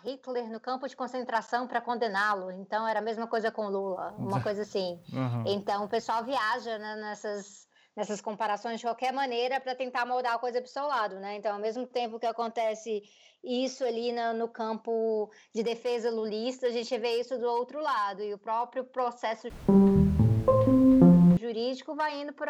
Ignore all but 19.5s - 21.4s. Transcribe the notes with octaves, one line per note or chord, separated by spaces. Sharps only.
G3
D#2
A2
C5
C4
F3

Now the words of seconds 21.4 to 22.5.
jurídico vai indo por